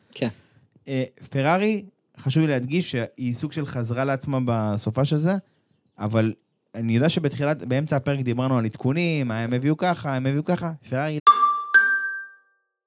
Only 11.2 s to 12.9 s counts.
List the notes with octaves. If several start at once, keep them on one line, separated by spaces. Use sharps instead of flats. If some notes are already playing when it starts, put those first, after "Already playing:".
D6
G6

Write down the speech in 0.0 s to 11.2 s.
כן. פרארי, חשוב לי להדגיש שהיא סוג של חזרה לעצמה בסופה של זה, אבל אני יודע שבתחילת, באמצע הפרק דיברנו על עדכונים, הם הביאו ככה, הם הביאו ככה, פרארי